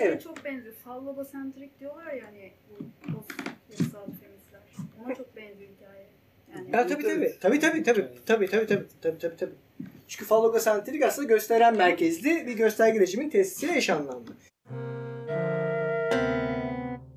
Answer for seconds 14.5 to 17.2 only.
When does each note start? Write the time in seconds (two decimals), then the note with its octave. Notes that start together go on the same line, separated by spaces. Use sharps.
14.67 C3 A#3
15.28 D3 F3 A#4 E5
16.11 D2 C3 B3 C4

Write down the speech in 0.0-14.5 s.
şeye evet. çok benziyor. Fallobasentrik diyorlar ya hani bu post. Ona çok benziyor hikaye. Yani Ya tabii tabii. Tabii tabii tabii. Tabii tabii tabii. Tabii tabii tabii. Çünkü fallogosentrik aslında gösteren merkezli bir gösterge rejimin tesisiyle eş anlamlı.